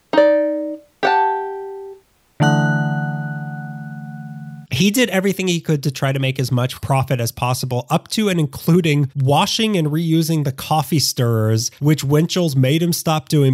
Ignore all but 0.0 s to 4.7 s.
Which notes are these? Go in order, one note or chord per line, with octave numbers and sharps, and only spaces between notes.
D#4 D5
G4 F#5 A5
D3 E3 A3 F#5 F#6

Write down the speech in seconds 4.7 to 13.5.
He did everything he could to try to make as much profit as possible, up to and including washing and reusing the coffee stirrers, which Winchell's made him stop doing